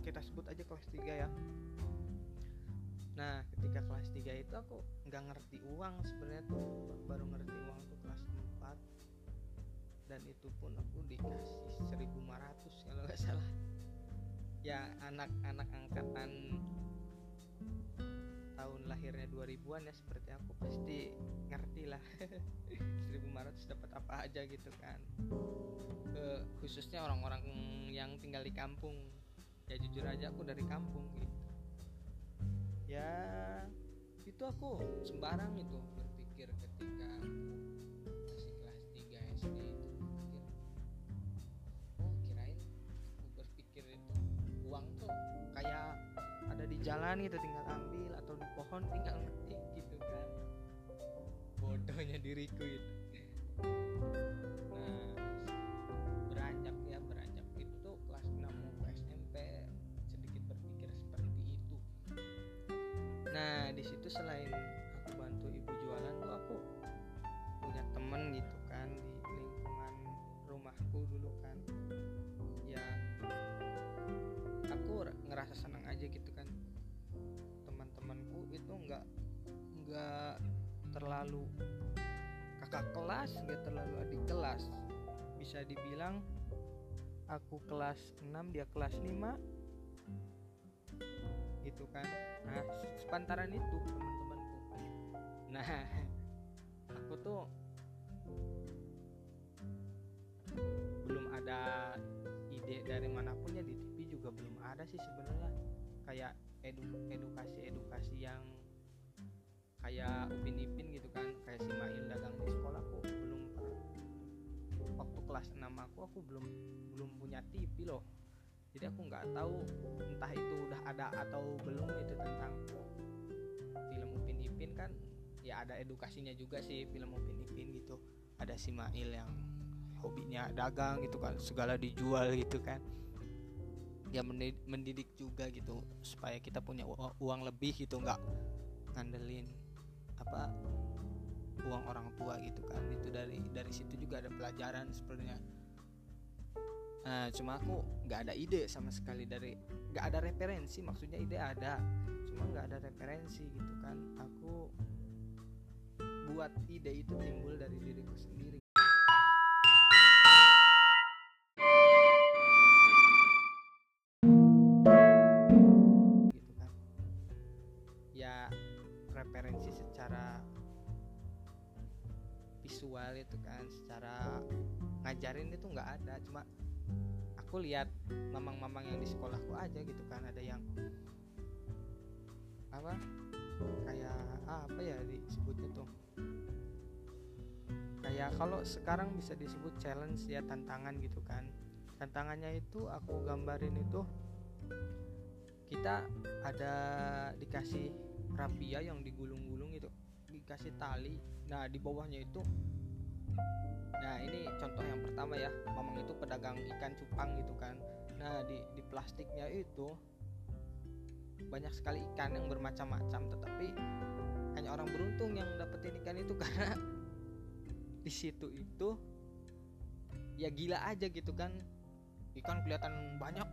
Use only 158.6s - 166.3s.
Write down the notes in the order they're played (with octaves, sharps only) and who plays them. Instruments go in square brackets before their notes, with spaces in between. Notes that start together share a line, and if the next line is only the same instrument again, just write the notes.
[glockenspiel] E6 G#6
B5
F7
F6 A#6 B6 F#7
A#5 E6 F6 F7 F#7
[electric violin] D5 C6
D6
[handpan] E3 A#3
A3 F4 C#5 E5
F#3 G3 A3 A#3 C4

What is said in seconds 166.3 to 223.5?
gitu kan. Ya referensi secara visual itu kan secara ngajarin itu nggak ada. Cuma aku lihat mamang-mamang yang di sekolahku aja gitu kan ada yang apa kayak ah, apa ya disebutnya tuh? Kayak kalau sekarang bisa disebut challenge ya tantangan gitu kan. Tantangannya itu aku gambarin itu kita ada dikasih rapia yang digulung-gulung itu dikasih tali. Nah di bawahnya itu Nah ini contoh yang pertama ya. Mamang itu pedagang ikan cupang gitu kan. Nah di, di plastiknya itu Banyak sekali ikan yang bermacam-macam Tetapi hanya orang beruntung yang dapetin ikan itu. Karena di situ itu Ya gila aja gitu kan. Ikan kelihatan banyak